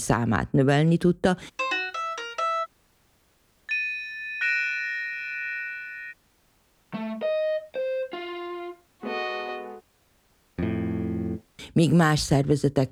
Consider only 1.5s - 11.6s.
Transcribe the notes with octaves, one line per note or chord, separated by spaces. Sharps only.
C5
F#4
E5
A#4
E5
A6 D#7
F#6 A#6 D7 E7
A3
D#5
C5
F4
G#3 B3 F#4 A4 D#5
F2 A2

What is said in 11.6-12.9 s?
míg más szervezetek